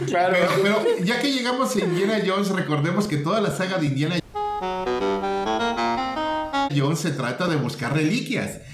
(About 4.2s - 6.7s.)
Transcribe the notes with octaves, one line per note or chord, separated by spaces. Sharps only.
G#4
F#3
B2
G2
G3
A2
A#3
A#2
C4
D#4
C#4